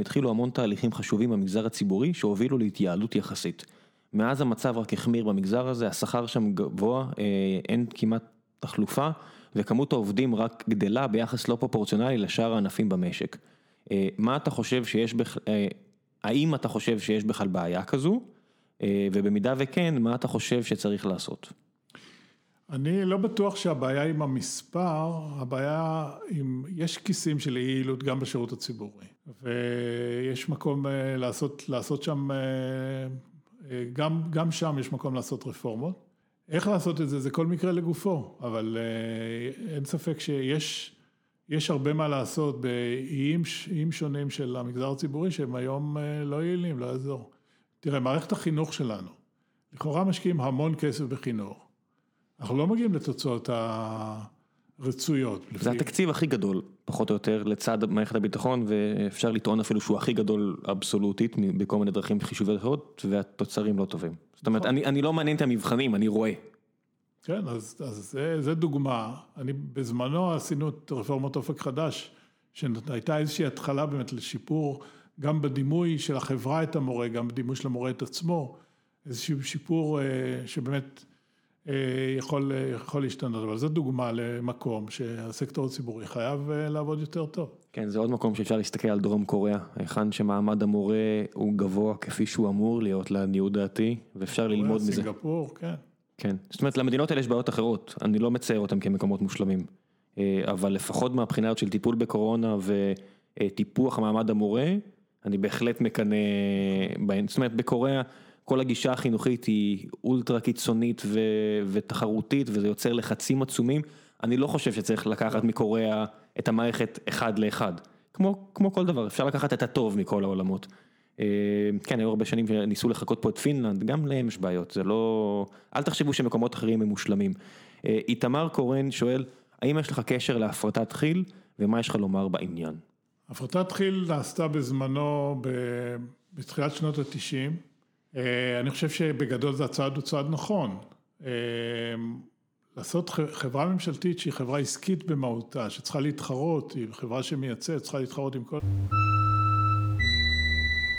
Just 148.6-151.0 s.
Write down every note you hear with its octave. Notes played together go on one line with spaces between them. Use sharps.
G2
G#2 E6
D#2 B6